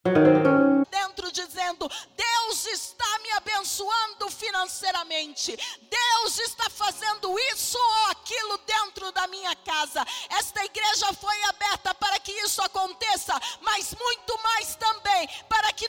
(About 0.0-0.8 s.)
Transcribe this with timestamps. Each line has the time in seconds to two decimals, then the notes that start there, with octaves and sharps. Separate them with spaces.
0.05 F#3
0.15 D#3
0.25 C4
0.35 G4
0.45 C#4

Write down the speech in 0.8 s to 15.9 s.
dentro, dizendo: Deus está me abençoando financeiramente, Deus está fazendo isso ou aquilo dentro da minha casa. Esta igreja foi aberta para que isso aconteça, mas muito mais também para que